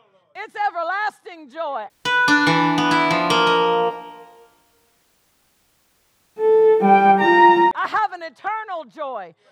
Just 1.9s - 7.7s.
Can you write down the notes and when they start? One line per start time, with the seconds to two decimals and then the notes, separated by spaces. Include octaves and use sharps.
2.05 B4
2.28 D4
2.47 E3
2.78 B3
2.91 E4
3.10 F3
3.30 A#3
3.47 D#5
6.39 A4
6.81 G3 G5
7.20 F4 A#5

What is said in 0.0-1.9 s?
It's everlasting joy.